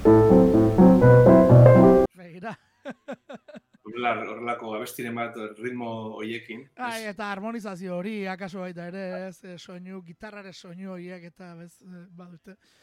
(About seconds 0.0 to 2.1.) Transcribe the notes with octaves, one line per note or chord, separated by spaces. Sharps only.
A2 A4
F#3 C4
A2
F#3 C4
B2 B4
F#3 C4 E4 C5
B2 D5
C5
F#3 C4 E4
G4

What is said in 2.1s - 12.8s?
Begira. Horrela, horrelako abestiren bat ritmo hoiekin. Ai, eta harmonizazio hori, akaso baita ere, ez, soinu, gitarrare soinu horiek eta bez, badute.